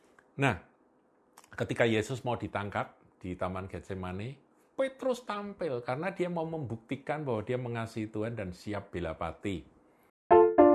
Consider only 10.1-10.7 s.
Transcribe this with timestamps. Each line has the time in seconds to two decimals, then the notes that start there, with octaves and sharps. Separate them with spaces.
10.31 F4 A4
10.58 D4 F4